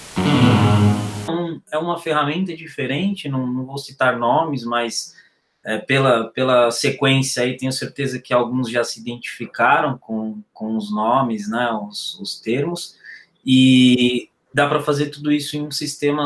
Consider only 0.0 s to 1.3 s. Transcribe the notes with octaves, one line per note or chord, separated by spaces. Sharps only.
F#2
D3
B2
A2
G#2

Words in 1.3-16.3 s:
um é uma ferramenta diferente. Não, não vou citar nomes, mas é, pela, pela sequência aí, tenho certeza que alguns já se identificaram com, com os nomes, né, os, os termos. E dá para fazer tudo isso em um sistema